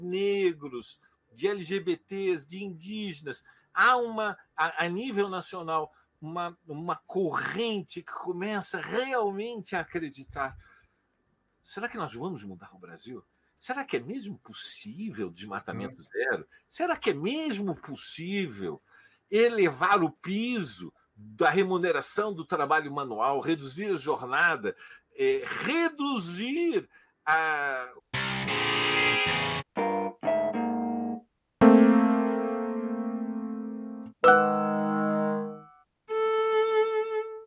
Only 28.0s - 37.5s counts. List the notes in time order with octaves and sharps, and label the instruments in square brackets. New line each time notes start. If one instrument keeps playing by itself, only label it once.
[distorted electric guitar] C2
[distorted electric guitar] A#2 D3 [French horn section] G3 C4 G#4
[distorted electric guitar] E2 C#3
[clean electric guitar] G2 F4 A#4
D2 G#2 E5
G#2 A#3
[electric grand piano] A3 A#3 C4
[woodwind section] D#3 G#3 [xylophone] B4 F#6 [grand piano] F#5 D6 E6
[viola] A4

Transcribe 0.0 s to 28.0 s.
negros, de LGBTs, de indígenas. Há uma, a, a nível nacional, uma, uma corrente que começa realmente a acreditar. Será que nós vamos mudar o Brasil? Será que é mesmo possível desmatamento hum. zero? Será que é mesmo possível elevar o piso da remuneração do trabalho manual, reduzir a jornada, é, reduzir a,